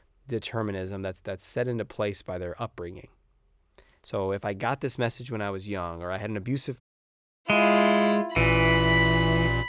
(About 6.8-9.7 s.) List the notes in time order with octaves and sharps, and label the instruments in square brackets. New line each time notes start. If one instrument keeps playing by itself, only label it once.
[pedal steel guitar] G#3 [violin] E4 F4
[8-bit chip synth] A1 A#2 [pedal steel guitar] E3 [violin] B5 B6